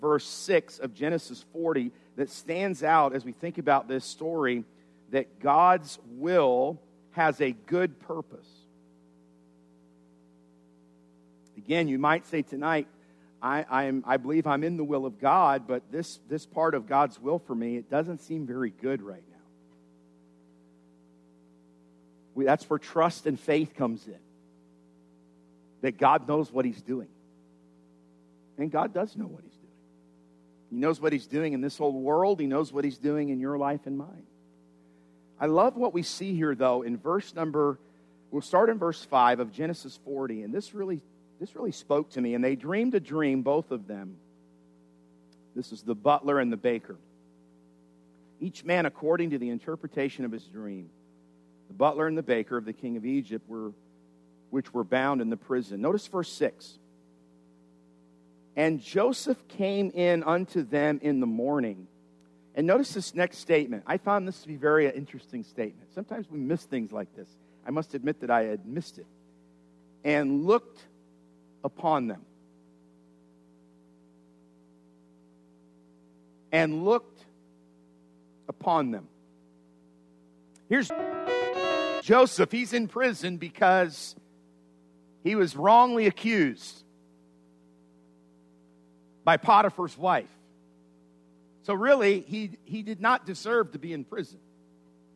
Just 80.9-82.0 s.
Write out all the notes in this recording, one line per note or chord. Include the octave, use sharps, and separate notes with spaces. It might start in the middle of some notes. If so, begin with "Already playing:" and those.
Already playing: D#4 E4
F#4
E4
F#4 B4
F#4
F#4 C#5
E4
D#4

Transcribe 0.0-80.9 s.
verse 6 of Genesis 40 that stands out as we think about this story that God's will has a good purpose. Again, you might say tonight, I, I'm, I believe I'm in the will of God, but this, this part of God's will for me, it doesn't seem very good right now. We, that's where trust and faith comes in. That God knows what He's doing. And God does know what He's doing. He knows what He's doing in this whole world, He knows what He's doing in your life and mine. I love what we see here, though, in verse number, we'll start in verse 5 of Genesis 40, and this really, this really spoke to me. And they dreamed a dream, both of them. This is the butler and the baker. Each man according to the interpretation of his dream. The butler and the baker of the king of Egypt were, which were bound in the prison. Notice verse 6. And Joseph came in unto them in the morning. And notice this next statement. I found this to be very interesting statement. Sometimes we miss things like this. I must admit that I had missed it. And looked upon them. And looked upon them. Here's